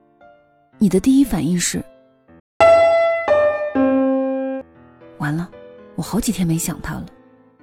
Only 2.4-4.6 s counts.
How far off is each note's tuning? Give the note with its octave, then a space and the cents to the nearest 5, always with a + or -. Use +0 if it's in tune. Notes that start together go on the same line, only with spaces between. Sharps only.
E5 +25
D5 +30
C4 +25